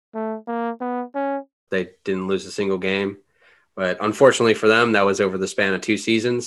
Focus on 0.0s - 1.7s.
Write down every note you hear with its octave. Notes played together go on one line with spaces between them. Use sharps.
A3
A#3
B3
C#4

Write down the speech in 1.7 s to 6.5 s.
They didn't lose a single game. But unfortunately for them, that was over the span of two seasons.